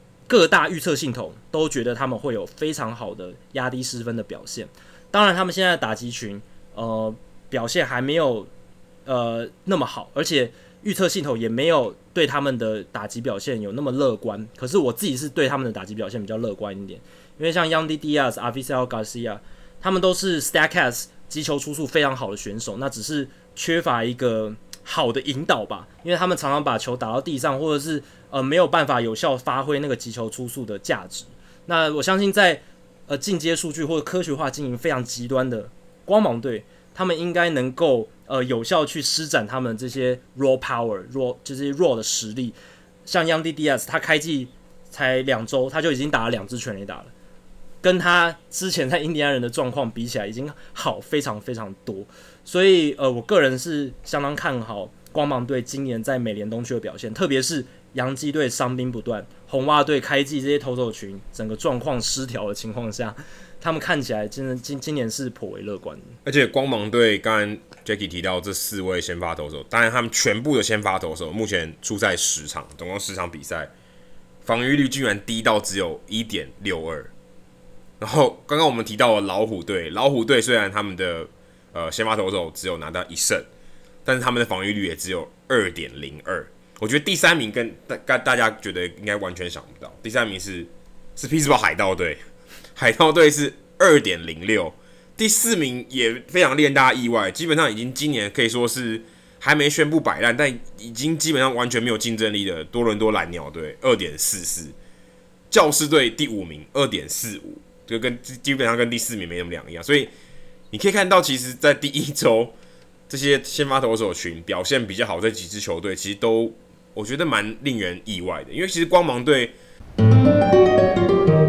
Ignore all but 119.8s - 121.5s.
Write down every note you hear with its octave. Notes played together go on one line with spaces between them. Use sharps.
A2
C4
D4
G5
F#4
D#5
C#5
F4
G4
D#3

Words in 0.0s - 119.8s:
各大预测系统都觉得他们会有非常好的压低失分的表现。当然，他们现在的打击群，呃，表现还没有呃那么好，而且预测系统也没有对他们的打击表现有那么乐观。可是我自己是对他们的打击表现比较乐观一点，因为像 Yandy Diaz、Avisail Garcia，他们都是 Statcast 击球出速非常好的选手，那只是缺乏一个好的引导吧，因为他们常常把球打到地上，或者是呃没有办法有效发挥那个击球出速的价值。那我相信在呃，进阶数据或者科学化经营非常极端的光芒队，他们应该能够呃有效去施展他们这些 raw power raw 就是 raw 的实力。像 Young D D S，他开季 才两周，他就已经打了两支全垒打了，跟他之前在印第安人的状况比起来，已经好非常非常多。所以呃，我个人是相当看好光芒队今年在美联东区的表现，特别是。洋基队伤兵不断，红袜队开季这些投手群整个状况失调的情况下，他们看起来真的今今年是颇为乐观。而且光芒队刚刚 Jacky 提到这四位先发投手，当然他们全部的先发投手目前出赛十场，总共十场比赛，防御率居然低到只有一点六二。然后刚刚我们提到了老虎队，老虎队虽然他们的呃先发投手只有拿到一胜，但是他们的防御率也只有二点零二。我觉得第三名跟大大家觉得应该完全想不到，第三名是是匹兹堡海盗队，海盗队是二点零六，第四名也非常令大家意外，基本上已经今年可以说是还没宣布摆烂，但已经基本上完全没有竞争力的多伦多蓝鸟队二点四四，教士队第五名二点四五，就跟基本上跟第四名没什么两样，所以你可以看到，其实，在第一周这些先发投手群表现比较好，这几支球队其实都。我觉得蛮令人意外的，因为其实光芒队，